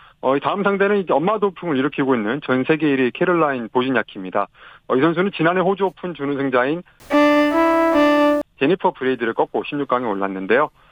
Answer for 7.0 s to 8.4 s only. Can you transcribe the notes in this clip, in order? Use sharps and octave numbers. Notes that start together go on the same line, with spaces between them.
D4
E4
D4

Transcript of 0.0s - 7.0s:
어, 다음 상대는 이제 엄마 돌풍을 일으키고 있는 전 세계 1위 캐롤라인 보즈니아키입니다. 어, 이 선수는 지난해 호주 오픈 준우승자인